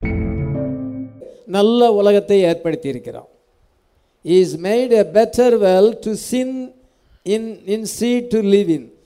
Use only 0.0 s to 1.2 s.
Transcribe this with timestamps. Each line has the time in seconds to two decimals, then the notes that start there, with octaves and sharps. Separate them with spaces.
0.03 E1 B1 F2 A2 C#7
0.38 C#3
0.55 C4 D5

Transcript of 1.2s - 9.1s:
நல்ல உலகத்தை ஏற்படுத்தி இருக்கிறான் is made a better world to sin in in see to live in